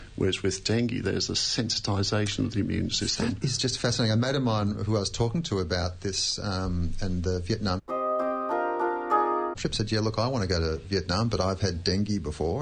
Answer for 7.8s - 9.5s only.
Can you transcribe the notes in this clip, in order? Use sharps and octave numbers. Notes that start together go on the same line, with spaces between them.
C4 G4 C5 D#5
C4 G4 C5 D#5
D4 F4 A#4
D4 F4 A#4
D#4 G#4 D5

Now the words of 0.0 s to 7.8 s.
Whereas with dengue, there's a sensitization of the immune system. It's just fascinating. A mate of mine who I was talking to about this um, and the Vietnam